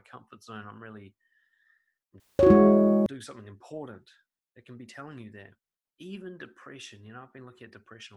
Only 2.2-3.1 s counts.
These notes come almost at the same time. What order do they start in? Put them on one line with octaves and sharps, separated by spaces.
C#5 F#4 E4 G#3